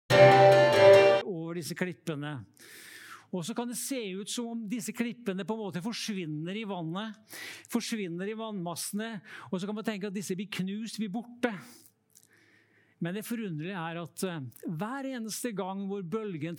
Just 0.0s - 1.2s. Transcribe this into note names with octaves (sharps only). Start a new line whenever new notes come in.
C3 E3 G3 D4 F4
E4 G4
F4 A4
A2 G3 E4 G4
G4 A#4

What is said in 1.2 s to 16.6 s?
over disse klippene. Og så kan det se ut som om disse klippene på en måte forsvinner i vannet. Forsvinner i vannmassene. Og så kan man tenke at disse blir knust, blir borte. Men det forunderlige er at eh, hver eneste gang hvor bølgen